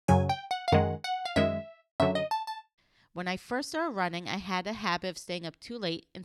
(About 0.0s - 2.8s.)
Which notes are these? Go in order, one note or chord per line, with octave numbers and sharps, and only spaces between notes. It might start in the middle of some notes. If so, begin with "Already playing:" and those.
F#2 C#3 F#3 G#5
G5
F#5
F5
F#2 D#3 G#3 F#5
F#5
F5
F#2 D#3 G#3 E5
F#2 D3 F#3 E5
D#5
A5
A5